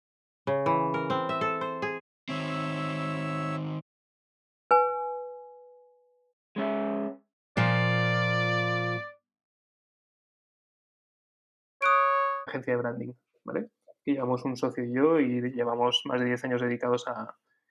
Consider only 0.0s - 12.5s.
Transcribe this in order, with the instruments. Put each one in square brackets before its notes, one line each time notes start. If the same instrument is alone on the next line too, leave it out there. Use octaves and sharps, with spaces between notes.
[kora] C#3
E3
A#4
C4
E5
A4
C5
G#4
[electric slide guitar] D#3 C4 [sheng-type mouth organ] C#5 E5 E6
[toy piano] B4 G#5
[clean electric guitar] G#3 C#4 E5
[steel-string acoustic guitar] A#2 F3 F4 [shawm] D5
[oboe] C#5 [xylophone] D#6 F#6 D7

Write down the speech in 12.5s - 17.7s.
agencia de branding, ¿vale? Que llevamos un socio y yo y llevamos más de 10 años dedicados a,